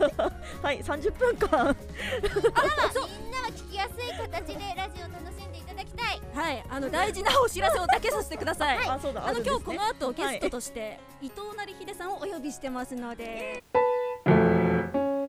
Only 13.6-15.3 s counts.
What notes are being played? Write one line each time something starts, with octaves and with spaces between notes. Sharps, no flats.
B4 A5
E1 F2 A3
C#4